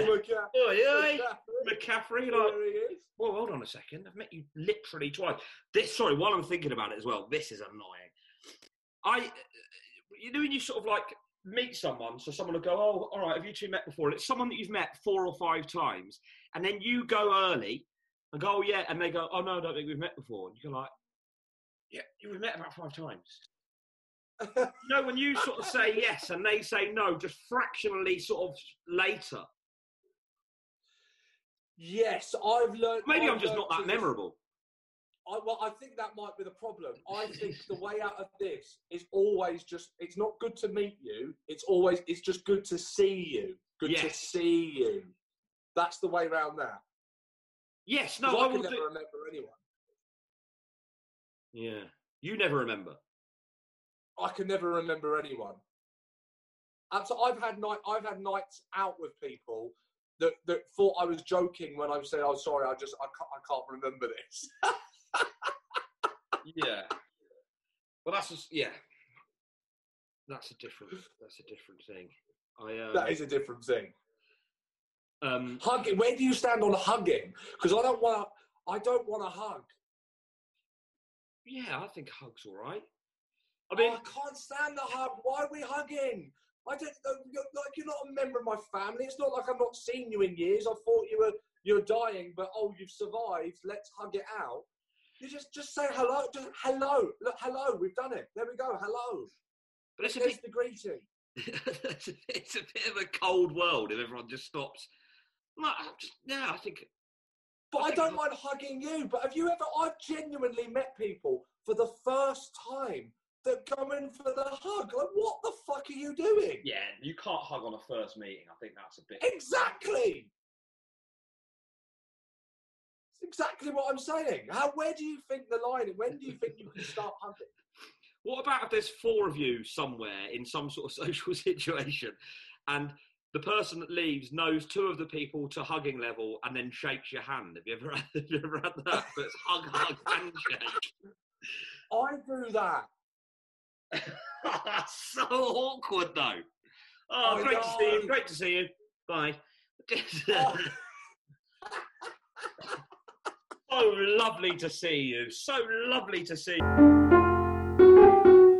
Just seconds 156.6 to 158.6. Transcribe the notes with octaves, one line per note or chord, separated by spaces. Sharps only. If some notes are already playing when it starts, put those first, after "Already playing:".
Already playing: F1
D4
F4
F#4
G#4
G4
F#4